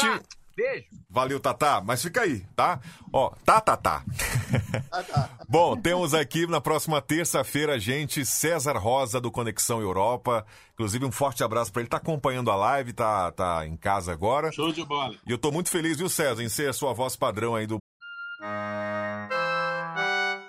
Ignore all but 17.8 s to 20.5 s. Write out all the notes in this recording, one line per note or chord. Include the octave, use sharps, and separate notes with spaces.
F6
G#2 G#3 D#4 A#6
E3 C5 E6
G3 F#5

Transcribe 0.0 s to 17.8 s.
Tatá. Beijo. Valeu, Tatá. Mas fica aí, tá? Ó, tá, Tatá. Bom, temos aqui na próxima terça-feira, gente, César Rosa do Conexão Europa. Inclusive, um forte abraço pra ele. Tá acompanhando a live, tá, tá em casa agora. Show de bola. E eu tô muito feliz, viu, César, em ser a sua voz padrão aí do